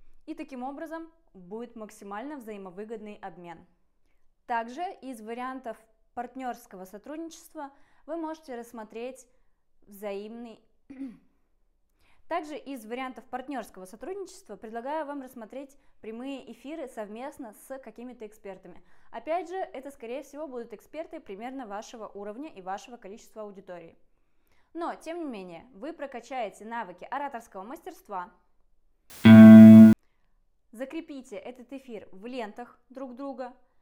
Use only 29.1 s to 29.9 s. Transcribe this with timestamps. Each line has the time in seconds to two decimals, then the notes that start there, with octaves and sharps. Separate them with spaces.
29.25 A2